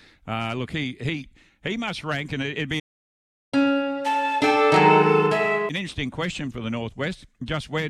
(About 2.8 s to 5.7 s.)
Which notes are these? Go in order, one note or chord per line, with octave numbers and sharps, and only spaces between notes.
C#4
A5
D4 A4 G5
D#3 F#3 G#3
G#3 E5